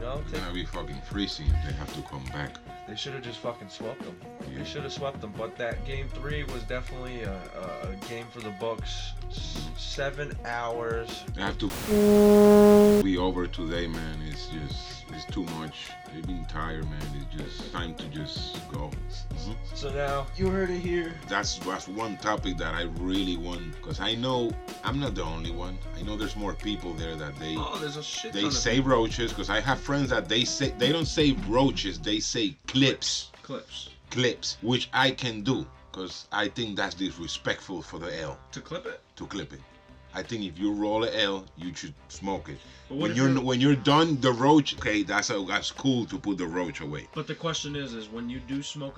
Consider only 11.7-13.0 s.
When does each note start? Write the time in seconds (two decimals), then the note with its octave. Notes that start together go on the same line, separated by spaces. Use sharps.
11.90 G#3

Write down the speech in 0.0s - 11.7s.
know, It's take, gonna be fucking freezing if they have to come back. they should have just fucking swept them. Yeah. They should have swept them. But that game three was definitely a, a, game for the books. Seven hours. They have to